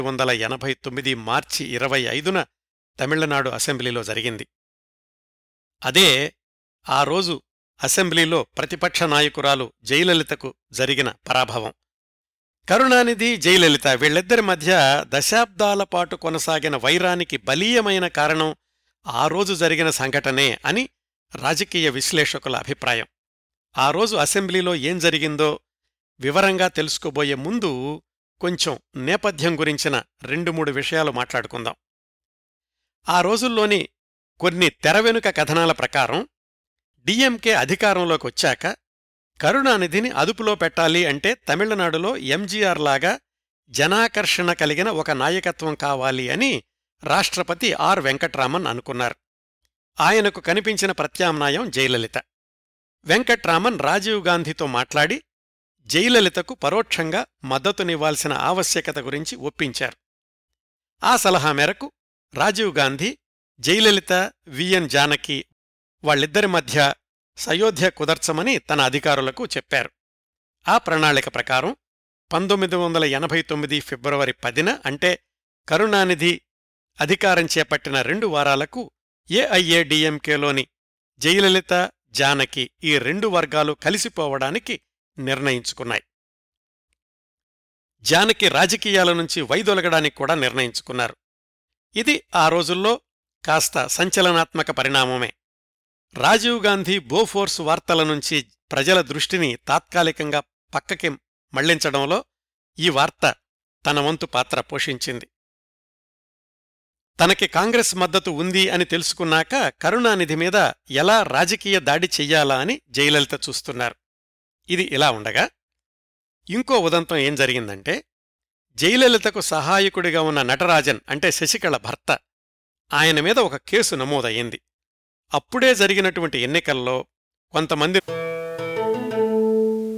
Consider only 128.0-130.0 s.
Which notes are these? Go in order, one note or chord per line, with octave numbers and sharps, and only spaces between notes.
E3
E3
A3
B3
A3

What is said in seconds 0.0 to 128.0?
వందల ఎనభై తొమ్మిది మార్చి ఇరవై ఐదున తమిళనాడు అసెంబ్లీలో జరిగింది. అదే ఆ రోజు అసెంబ్లీలో ప్రతిపక్ష నాయకురాలు జయలలితకు జరిగిన పరాభవం. కరుణానిధి జయలలిత వీళ్ళిద్దరి మధ్య దశాబ్దాల పాటు కొనసాగిన వైరానికి బలీయమైన కారణం ఆ రోజు జరిగిన సంఘటనే అని రాజకీయ విశ్లేషకుల అభిప్రాయం. ఆ రోజు అసెంబ్లీలో ఏం జరిగిందో వివరంగా తెలుసుకోబోయే ముందు కొంచెం నేపథ్యం గురించిన రెండు మూడు విషయాలు మాట్లాడుకుందాం. ఆ రోజుల్లోని కొన్ని తెరవెనుక కథనాల ప్రకారం డిఎంకే అధికారంలోకి వచ్చాక కరుణానిధిని అదుపులో పెట్టాలి అంటే తమిళనాడులో ఎంజీఆర్ లాగా జనాకర్షణ కలిగిన ఒక నాయకత్వం కావాలి అని రాష్ట్రపతి ఆర్ వెంకట్రామన్ అనుకున్నారు. ఆయనకు కనిపించిన ప్రత్యామ్నాయం జయలలిత. వెంకట్రామన్ రాజీవ్ గాంధీతో మాట్లాడి జయలలితకు పరోక్షంగా మద్దతునివ్వాల్సిన ఆవశ్యకత గురించి ఒప్పించారు. ఆ సలహా మేరకు రాజీవ్ గాంధీ జయలలిత విఎన్ జానకి వాళ్ళిద్దరి మధ్య సయోధ్య కుదర్చమని తన అధికారులకు చెప్పారు. ఆ ప్రణాళిక ప్రకారం పంతొమ్మిది వందల ఎనభై తొమ్మిది ఫిబ్రవరి పదిన అంటే కరుణానిధి అధికారం చేపట్టిన రెండు వారాలకు ఏఐఏడిఎంకేలోని జయలలిత జానకి ఈ రెండు వర్గాలు కలిసిపోవడానికి నిర్ణయించుకున్నాయి. జానకి రాజకీయాల నుంచి వైదొలగడానికి కూడా నిర్ణయించుకున్నారు. ఇది ఆ రోజుల్లో కాస్త సంచలనాత్మక పరిణామమే. రాజీవ్ గాంధీ బోఫోర్స్ వార్తల నుంచి ప్రజల దృష్టిని తాత్కాలికంగా పక్కకి మళ్ళించడంలో ఈ వార్త తన వంతు పాత్ర పోషించింది. తనకి కాంగ్రెస్ మద్దతు ఉంది అని తెలుసుకున్నాక కరుణానిధి మీద ఎలా రాజకీయ దాడి చెయ్యాలా అని జయలలిత చూస్తున్నారు. ఇది ఇలా ఉండగా ఇంకో ఉదంతం ఏం జరిగిందంటే జయలలితకు సహాయకుడిగా ఉన్న నటరాజన్ అంటే శశికళ భర్త ఆయన మీద ఒక కేసు నమోదయ్యింది. అప్పుడే జరిగినటువంటి ఎన్నికల్లో కొంతమంది